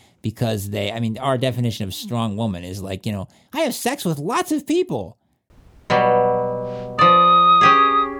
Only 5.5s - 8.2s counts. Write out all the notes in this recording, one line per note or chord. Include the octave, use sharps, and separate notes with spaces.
B2 F#3 G3
F3 D5 D#6
C#4 G4 G#4